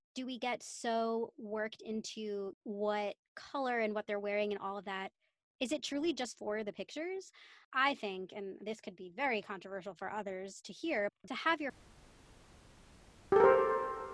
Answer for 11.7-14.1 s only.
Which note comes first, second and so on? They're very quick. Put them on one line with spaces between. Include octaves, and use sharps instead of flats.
G4 A4 A#4 C5